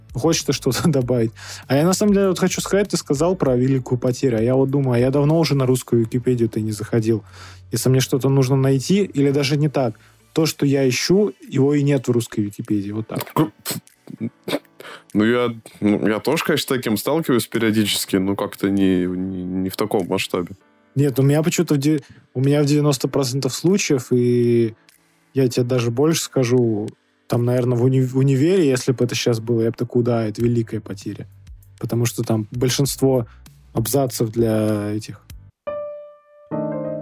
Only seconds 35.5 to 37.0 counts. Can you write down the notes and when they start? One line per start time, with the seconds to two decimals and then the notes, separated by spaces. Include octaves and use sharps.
35.67 D5
36.51 D#3 A3 D4 D#5
36.72 C5
36.85 D#5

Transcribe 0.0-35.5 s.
Хочется что-то добавить. А я на самом деле вот хочу сказать, ты сказал про великую потерю, а я вот думаю, а я давно уже на русскую Википедию-то не заходил. Если мне что-то нужно найти, или даже не так, то, что я ищу, его и нет в русской Википедии. Вот так. Ну, я, ну, я тоже, конечно, с таким сталкиваюсь периодически, но как-то не, не, не в таком масштабе. Нет, у меня почему-то в де- у меня в 90% случаев, и я тебе даже больше скажу, там, наверное, в, уни- в универе, если бы это сейчас было, я бы такой, да, это великая потеря. Потому что там большинство абзацев для этих,